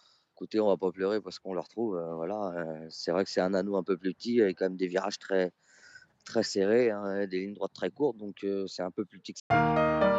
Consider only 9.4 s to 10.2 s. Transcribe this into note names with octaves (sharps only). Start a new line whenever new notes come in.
D#2 D#3 A#3 F5
D#5
G3 A#3 D5